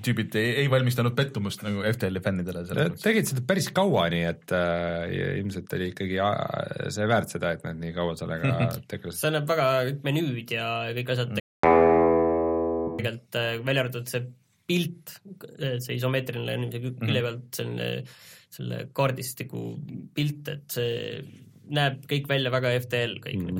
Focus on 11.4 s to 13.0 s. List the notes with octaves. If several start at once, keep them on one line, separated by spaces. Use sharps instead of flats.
E2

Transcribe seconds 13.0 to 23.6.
tegelikult äh,, välja arvatud see pilt, see isomeetriline niiviisi külje mm. pealt selline, selle kaardistiku pilt, et see näeb kõik välja väga FTL, kõik mm, -hmm.